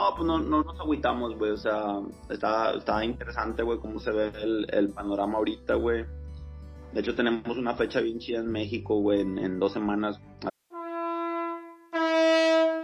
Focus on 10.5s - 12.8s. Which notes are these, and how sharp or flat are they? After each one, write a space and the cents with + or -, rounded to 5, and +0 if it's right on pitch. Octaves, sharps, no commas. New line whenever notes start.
E4 +35
E4 -30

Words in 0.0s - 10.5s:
pues no, no nos agüitamos, güey, o sea, está, está interesante, güey, cómo se ve el, el panorama ahorita, güey. De hecho, tenemos una fecha bien chida en México, güey, en, en dos semanas, a